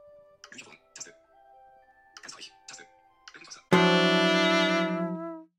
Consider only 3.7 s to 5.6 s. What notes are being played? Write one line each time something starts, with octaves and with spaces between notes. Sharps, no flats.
F3 F#3 D4 E4 C5